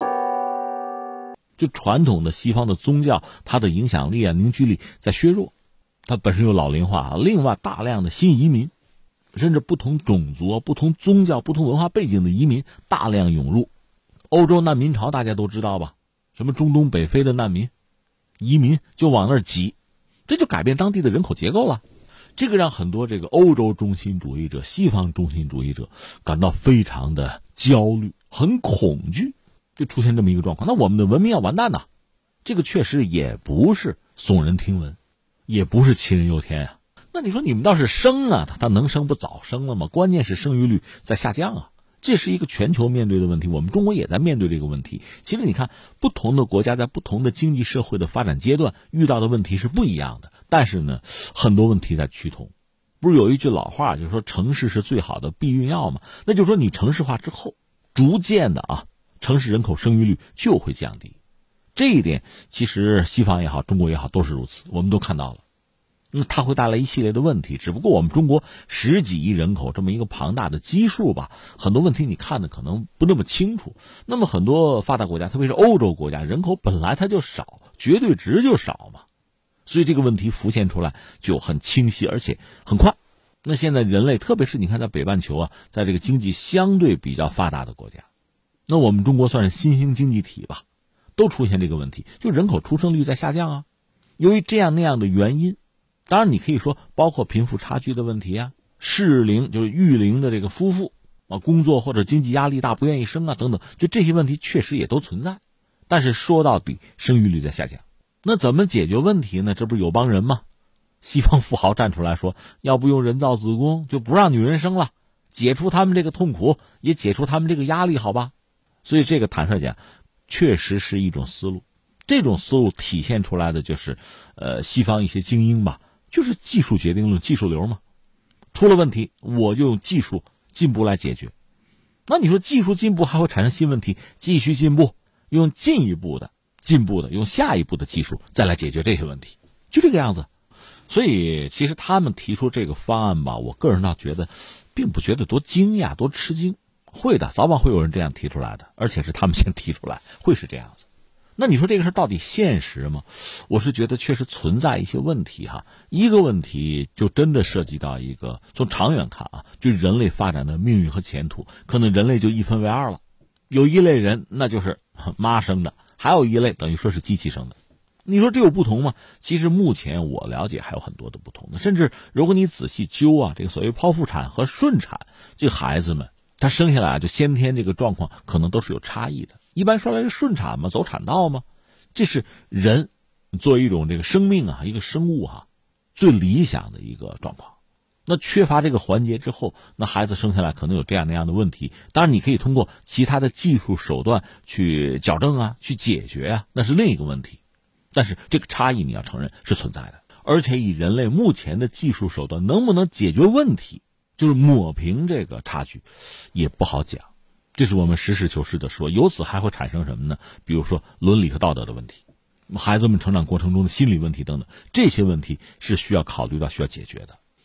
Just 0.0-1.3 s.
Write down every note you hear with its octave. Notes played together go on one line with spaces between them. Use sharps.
B3 G4 A#4 C#5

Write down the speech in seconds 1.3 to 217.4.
就传统的西方的宗教，它的影响力啊、凝聚力在削弱，它本身有老龄化，另外大量的新移民，甚至不同种族、不同宗教、不同文化背景的移民大量涌入，欧洲难民潮大家都知道吧？什么中东北非的难民、移民就往那儿挤，这就改变当地的人口结构了。这个让很多这个欧洲中心主义者、西方中心主义者感到非常的焦虑、很恐惧，就出现这么一个状况。那我们的文明要完蛋呐！这个确实也不是耸人听闻，也不是杞人忧天啊。那你说你们倒是生啊，他他能生不早生了吗？关键是生育率在下降啊。这是一个全球面对的问题，我们中国也在面对这个问题。其实你看，不同的国家在不同的经济社会的发展阶段遇到的问题是不一样的，但是呢，很多问题在趋同。不是有一句老话，就是说城市是最好的避孕药吗？那就是说你城市化之后，逐渐的啊，城市人口生育率就会降低。这一点其实西方也好，中国也好都是如此，我们都看到了。那它会带来一系列的问题，只不过我们中国十几亿人口这么一个庞大的基数吧，很多问题你看的可能不那么清楚。那么很多发达国家，特别是欧洲国家，人口本来它就少，绝对值就少嘛，所以这个问题浮现出来就很清晰，而且很快。那现在人类，特别是你看在北半球啊，在这个经济相对比较发达的国家，那我们中国算是新兴经济体吧，都出现这个问题，就人口出生率在下降啊。由于这样那样的原因。当然，你可以说包括贫富差距的问题啊，适龄就是育龄的这个夫妇啊，工作或者经济压力大不愿意生啊等等，就这些问题确实也都存在。但是说到底，生育率在下降，那怎么解决问题呢？这不是有帮人吗？西方富豪站出来说，要不用人造子宫，就不让女人生了，解除他们这个痛苦，也解除他们这个压力，好吧？所以这个坦率讲，确实是一种思路。这种思路体现出来的就是，呃，西方一些精英吧。就是技术决定论，技术流嘛，出了问题我就用技术进步来解决。那你说技术进步还会产生新问题，继续进步，用进一步的进步的，用下一步的技术再来解决这些问题，就这个样子。所以其实他们提出这个方案吧，我个人倒觉得，并不觉得多惊讶、多吃惊。会的，早晚会有人这样提出来的，而且是他们先提出来，会是这样子。那你说这个事到底现实吗？我是觉得确实存在一些问题哈。一个问题就真的涉及到一个从长远看啊，就人类发展的命运和前途，可能人类就一分为二了。有一类人那就是妈生的，还有一类等于说是机器生的。你说这有不同吗？其实目前我了解还有很多的不同的，甚至如果你仔细揪啊，这个所谓剖腹产和顺产，这孩子们他生下来就先天这个状况可能都是有差异的。一般说来是顺产嘛，走产道嘛，这是人作为一种这个生命啊，一个生物哈，最理想的一个状况。那缺乏这个环节之后，那孩子生下来可能有这样那样的问题。当然，你可以通过其他的技术手段去矫正啊，去解决啊，那是另一个问题。但是这个差异你要承认是存在的，而且以人类目前的技术手段，能不能解决问题，就是抹平这个差距，也不好讲。这是我们实事求是的说。由此还会产生什么呢？比如说伦理和道德的问题，孩子们成长过程中的心理问题等等，这些问题是需要考虑到、需要解决的。